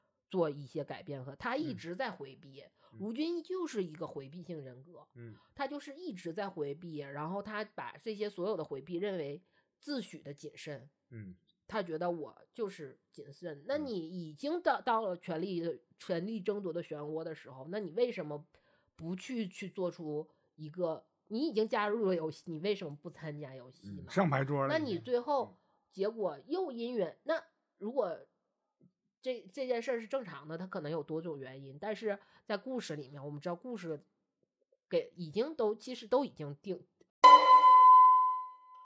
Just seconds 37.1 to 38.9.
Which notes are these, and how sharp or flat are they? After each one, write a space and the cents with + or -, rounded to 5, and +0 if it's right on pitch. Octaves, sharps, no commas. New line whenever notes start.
B5 +45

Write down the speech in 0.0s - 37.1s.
做一些改变和他一嗯直在回避。嗯卢俊义就是一个回避性人格，嗯他就是一直在回避，然后他把这些所有的回避认为自诩的谨慎。嗯他觉得我就是谨慎。那嗯你已经到到了权力的权力争夺的漩涡的时候，那你为什么不去去做出一个？你已经加入了游戏，你为什么不参加游戏呢？嗯，上牌桌了。那你最后嗯结果又因缘，那如果这这件事儿是正常的，它可能有多种原因，但是在故事里面，我们知道故事给已经都其实都已经定，